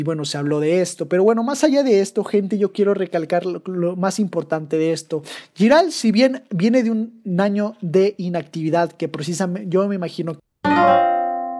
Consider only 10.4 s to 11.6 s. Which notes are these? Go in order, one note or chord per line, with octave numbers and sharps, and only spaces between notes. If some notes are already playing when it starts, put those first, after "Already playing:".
D4
D#5
F4
C#4
C4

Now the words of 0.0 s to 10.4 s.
bueno, se habló de esto. Pero bueno, más allá de esto, gente, yo quiero recalcar lo, más importante de esto. Giral, si bien viene de un año de inactividad, que precisamente yo me imagino